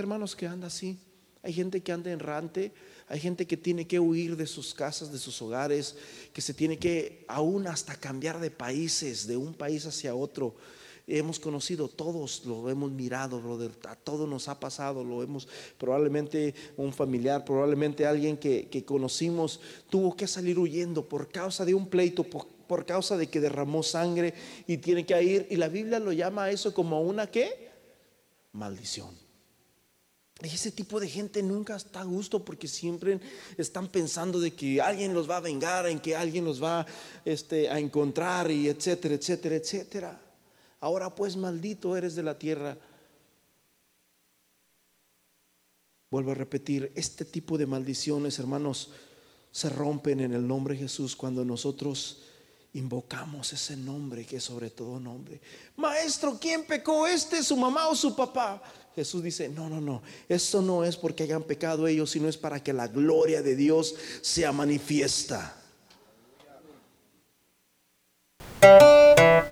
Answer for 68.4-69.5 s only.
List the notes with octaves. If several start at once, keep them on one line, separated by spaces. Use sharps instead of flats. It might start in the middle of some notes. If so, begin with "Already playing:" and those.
G3
D4
E3